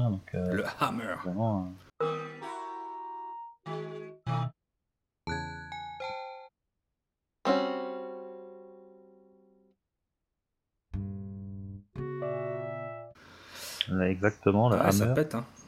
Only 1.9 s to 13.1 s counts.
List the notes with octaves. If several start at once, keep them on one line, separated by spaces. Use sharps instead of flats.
D#3 G3 B3 A#4 D#6
E4 F#4 G4 A#5
D#3 G#3 F#4
B2 D#3 A3 D#4 E6
E2 C#3 A5 F#6 G#6
G#5
C5 G5 A5
G3 C4 C#4 F#4
D#1 G2
C#3 B3 F#4
A#2 D5 E5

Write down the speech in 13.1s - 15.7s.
Euh, exactement, le Hammer. Ça pète, hein.